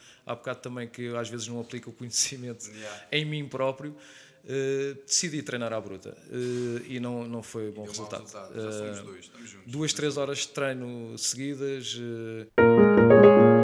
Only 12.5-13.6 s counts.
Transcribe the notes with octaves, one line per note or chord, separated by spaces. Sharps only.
A#2 A#4
G#3
A#2 A#4
G#4 C#5
G#3
G#4 C#5
A#2